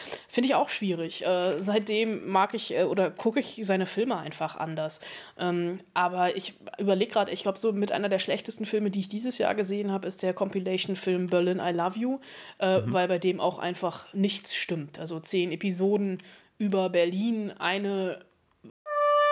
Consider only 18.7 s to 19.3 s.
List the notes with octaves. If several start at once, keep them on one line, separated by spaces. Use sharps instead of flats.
D5